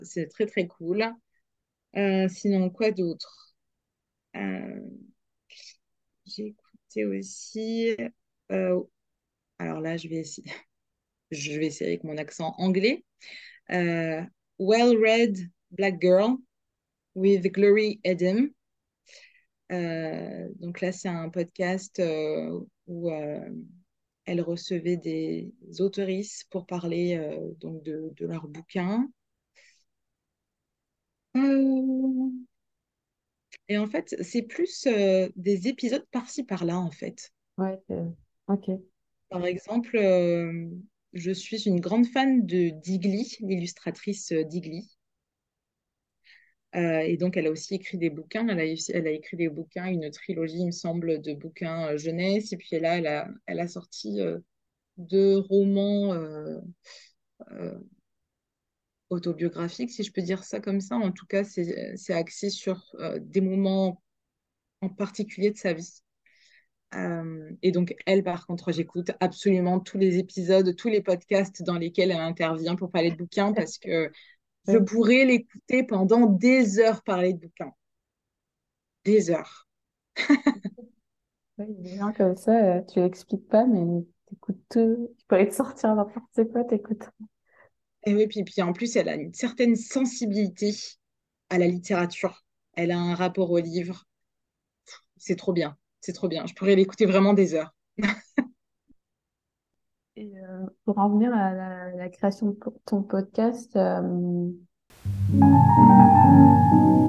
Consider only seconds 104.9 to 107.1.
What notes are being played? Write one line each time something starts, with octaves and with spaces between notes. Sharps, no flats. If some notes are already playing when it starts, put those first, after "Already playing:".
G2
D#3 G#3 C#4
G#5
B2 A5
A#5
G3 A#3 D4
G5
G2 G#5
A5
D3 F3 A#3 C#4
G#5
A#2
F#3 B3 D#4